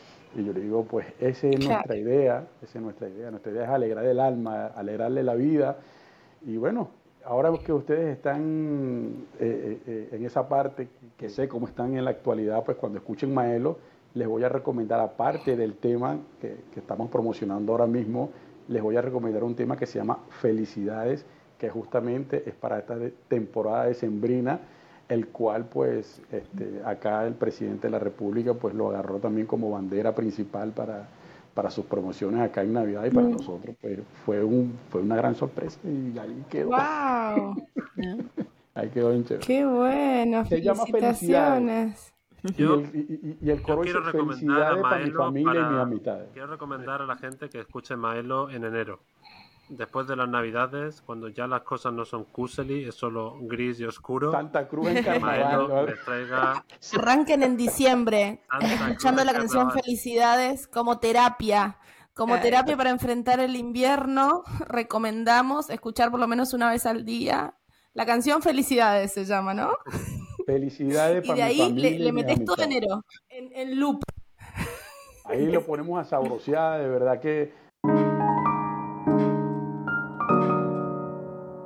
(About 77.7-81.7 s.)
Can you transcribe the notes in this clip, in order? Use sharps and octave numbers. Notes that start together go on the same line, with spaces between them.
D3 G#3 D#4 B5
G#5
A#5
B5
D6
D3 G#3 D#4
F6
D6
D3 F#3 A#3 D4 D#6
D#6